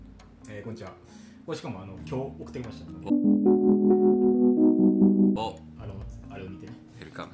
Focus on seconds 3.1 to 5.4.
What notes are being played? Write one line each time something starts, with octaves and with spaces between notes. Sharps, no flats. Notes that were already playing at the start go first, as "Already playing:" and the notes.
Already playing: B3 D4
G#3
F#4
G#3
F#4
B3
B3
D#4
G3
G3